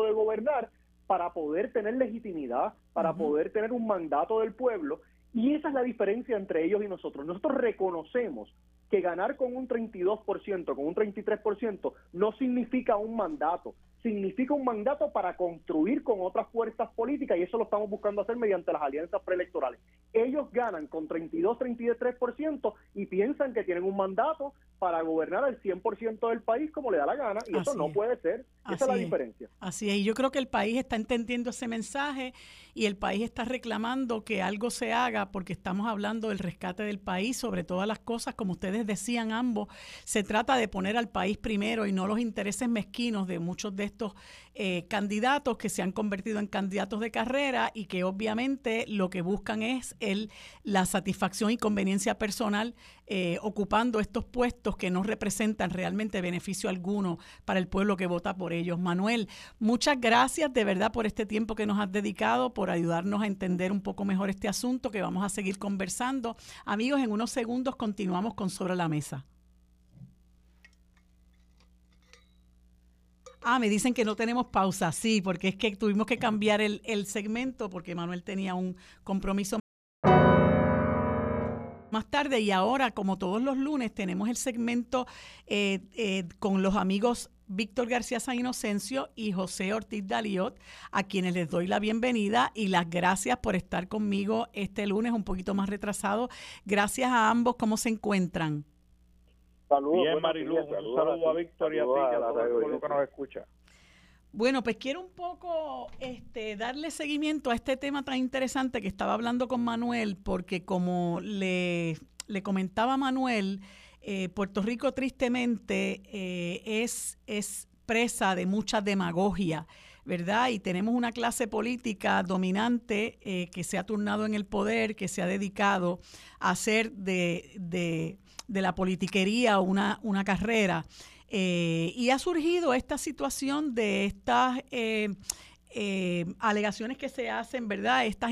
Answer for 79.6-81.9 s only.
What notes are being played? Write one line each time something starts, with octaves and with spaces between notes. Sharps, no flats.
D#1 G#1 F#2 F#4 F#5 B5